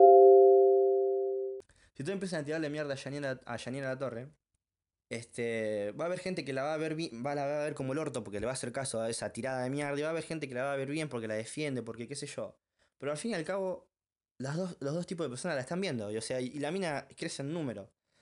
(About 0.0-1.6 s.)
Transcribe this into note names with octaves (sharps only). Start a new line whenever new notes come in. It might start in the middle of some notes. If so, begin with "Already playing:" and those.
Already playing: G4 C5 F5